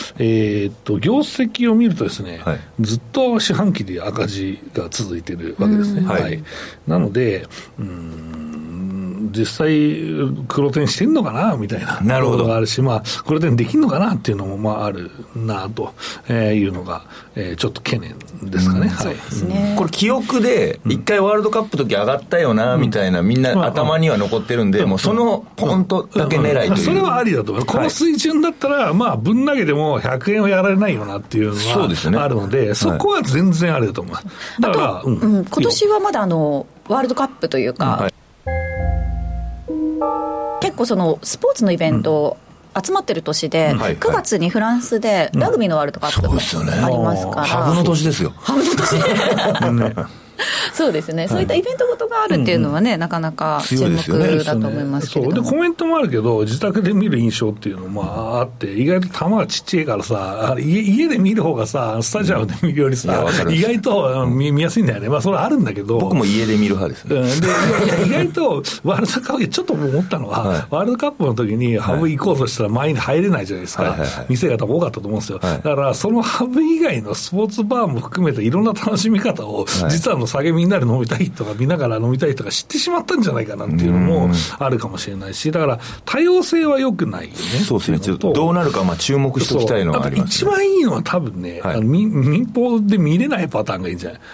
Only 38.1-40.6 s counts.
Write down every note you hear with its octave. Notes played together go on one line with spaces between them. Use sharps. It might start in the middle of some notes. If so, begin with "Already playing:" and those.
E2 C5 G5 G#6 C7
A#1 E2 F5
D#4 B4
A#4 D5 G#5 A5 D6 E6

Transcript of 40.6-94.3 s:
結構そのスポーツのイベント、集まってる年で、はい9月にフランスでラグビーのワールドカップありますから、ハブの年ですよ。ハブの年そうですね、そういったイベントごとがあるっていうのはね、なかなか注目だと思いますけれそうで。コメントもあるけど、自宅で見る印象っていうのもまああって、意外と球がちっちゃいからさ、家家で見る方がさ、スタジアムで見るよりさわかる、意外とうん見見やすいんだよね、まあ、それはあるんだけど、僕も家で見る派ですね。うん、で 意外とワールドカップ、ちょっと思ったのは、はい。ワールドカップの時にハブ行こうとしたら前に入れないじゃないですか、はいはいはい。店が多かったと思うんですよ、はい。だからそのハブ以外のスポーツバーも含めていろんな楽しみ方を、はい。実はあの酒みんなで飲みたいとか、見ながら飲みたいとか知ってしまったんじゃないかなっていうのもあるかもしれないし、だから多様性は良くないよね。そうですね。ちょっとどうなるかまあ注目しておきたいのはありますね。一番いいのは多分ね、はい。民民放で見れないパターンがいいんじゃない？